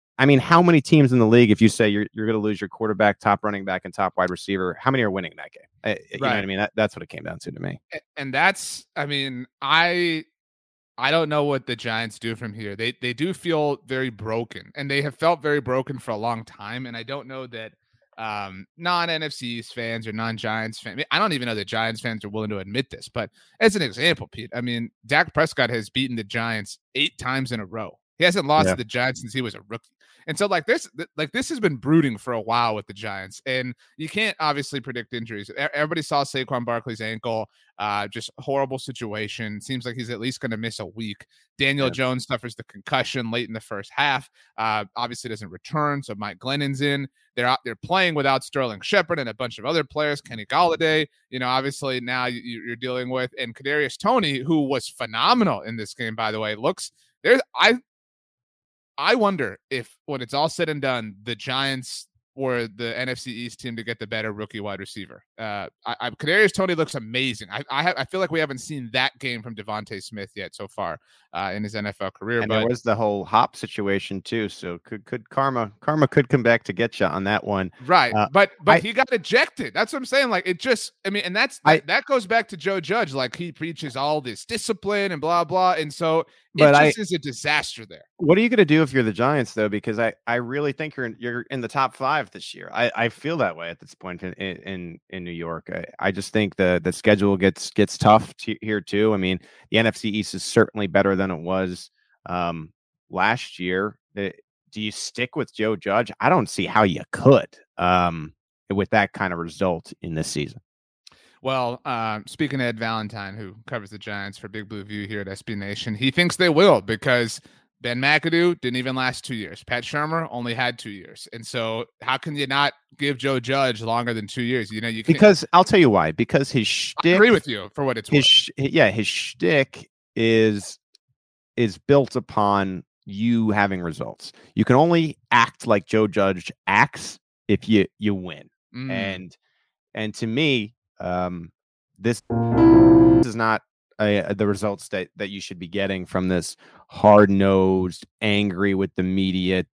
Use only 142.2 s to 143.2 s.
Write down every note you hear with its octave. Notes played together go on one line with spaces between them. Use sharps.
A#2
C2
E4
F3